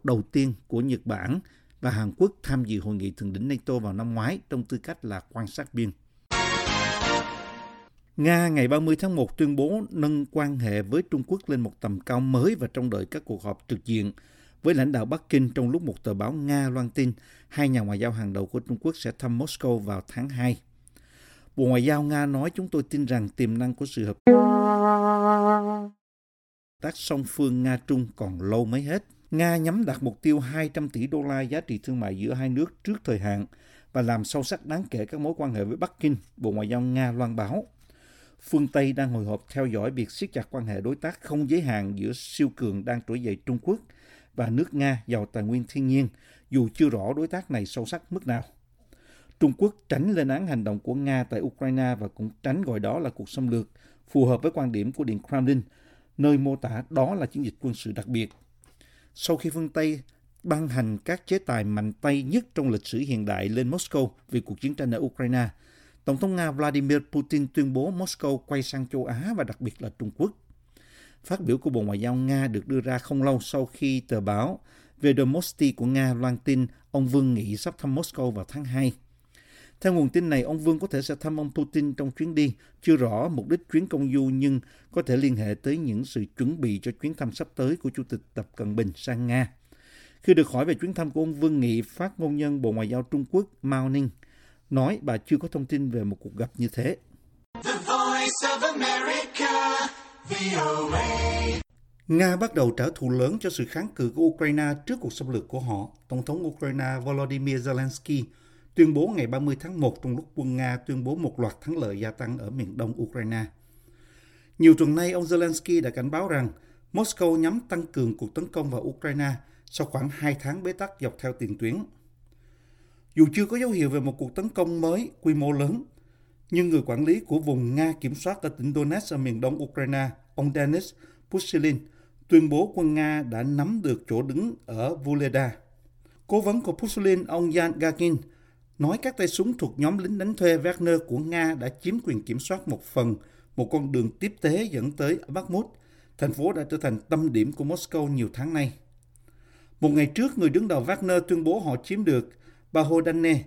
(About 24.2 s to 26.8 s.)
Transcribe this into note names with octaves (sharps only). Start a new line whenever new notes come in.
G#3 B3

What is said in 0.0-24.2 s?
đầu tiên của Nhật Bản và Hàn Quốc tham dự hội nghị thượng đỉnh NATO vào năm ngoái trong tư cách là quan sát viên. Nga ngày 30 tháng 1 tuyên bố nâng quan hệ với Trung Quốc lên một tầm cao mới và trong đợi các cuộc họp trực diện với lãnh đạo Bắc Kinh trong lúc một tờ báo Nga loan tin hai nhà ngoại giao hàng đầu của Trung Quốc sẽ thăm Moscow vào tháng 2. Bộ Ngoại giao Nga nói, chúng tôi tin rằng tiềm năng của sự hợp